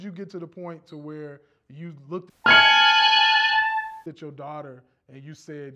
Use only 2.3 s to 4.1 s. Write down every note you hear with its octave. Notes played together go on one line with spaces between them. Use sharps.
G#5 A5 F6 F#6 G#6 C#7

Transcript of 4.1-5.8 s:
at your daughter and you said,